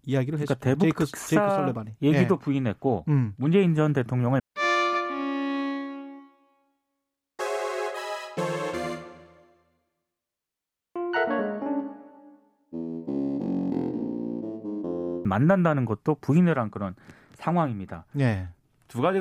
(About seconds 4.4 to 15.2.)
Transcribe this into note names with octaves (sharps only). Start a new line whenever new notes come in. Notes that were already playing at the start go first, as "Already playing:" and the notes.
F4 D5
C#4
F#4 G#4 C5 C#5 E5 G#5
D#5 G#5 B5 E6
D#3 F3 A4 C5 C#5
E2 F4 D5 C7
F4
A4 A#4 E5 F#5 A#5 F#6
A#3 D4 C#5
G#3
C#4 D4
E2
C#2
F#1
F1
A#1
A2
G#2
F2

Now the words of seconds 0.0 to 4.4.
이야기를 그러니까 했습니다. 대북 제이크, 특사 제이크 설레반이. 얘기도 예. 부인했고 음. 문재인 전 대통령을